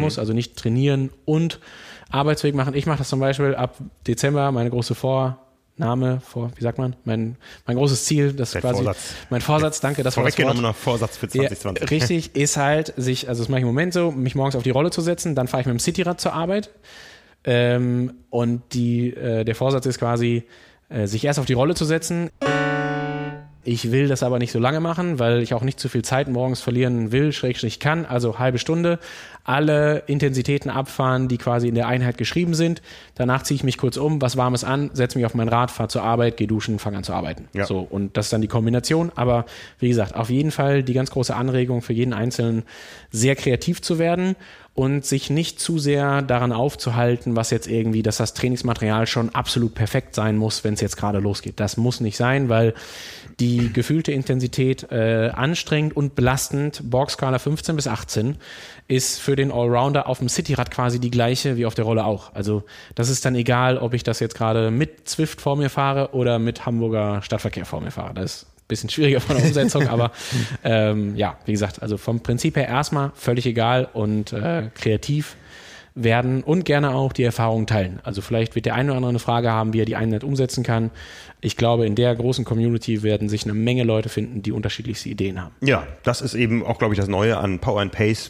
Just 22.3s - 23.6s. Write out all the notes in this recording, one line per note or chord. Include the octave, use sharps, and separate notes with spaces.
D3 C#4